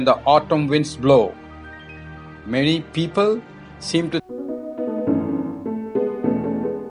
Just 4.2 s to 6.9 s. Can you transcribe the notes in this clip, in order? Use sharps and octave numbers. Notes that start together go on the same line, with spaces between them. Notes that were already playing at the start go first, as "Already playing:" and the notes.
Already playing: F#4
B3
C#4
B3 D#4
B3 D#4
A3
B3
G#1 F#2 E3 A3 C#4
A3
G#3 B3
E2 B2 A3 C#4
A3 C#4
G#3 B3